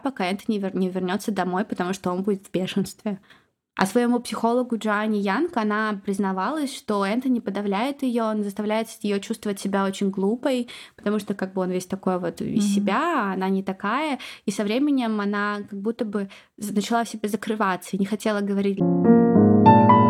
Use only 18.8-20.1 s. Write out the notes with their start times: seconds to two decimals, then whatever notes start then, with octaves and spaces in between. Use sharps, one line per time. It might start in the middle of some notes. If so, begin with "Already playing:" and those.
Already playing: F3 C#4
19.04 A#3
19.35 G#2
19.66 A#2 A5
19.89 B5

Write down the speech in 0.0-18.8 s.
пока Энтони не вернется домой, потому что он будет в бешенстве. А своему психологу Джоанне Янг она признавалась, что Энтони подавляет ее, он заставляет ее чувствовать себя очень глупой, потому что как бы он весь такой вот из mm-hmm. себя, а она не такая. И со временем она как будто бы начала в себе закрываться и не хотела говорить